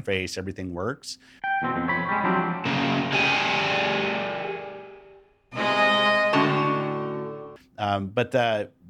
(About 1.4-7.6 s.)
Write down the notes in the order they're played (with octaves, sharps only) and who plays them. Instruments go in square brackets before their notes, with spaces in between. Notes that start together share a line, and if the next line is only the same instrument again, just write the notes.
[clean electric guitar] G5
E2 B2 C4
F2
C#5 B5
G3 G#3
F3 F#3 C4 D4 G4
[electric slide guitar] C#3 A#3
G4 G#4 A#4 D5 E5 G#5
[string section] C3 G#3 [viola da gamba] D#5
[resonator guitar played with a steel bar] A2 D3 C#4 F#4 A5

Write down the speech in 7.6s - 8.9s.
Um, but the